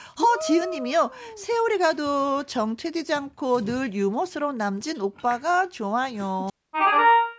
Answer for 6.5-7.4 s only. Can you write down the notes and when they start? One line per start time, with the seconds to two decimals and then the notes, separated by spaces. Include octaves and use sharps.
6.74 D#4
6.80 G4
6.86 G#4
6.92 D4
6.98 A#4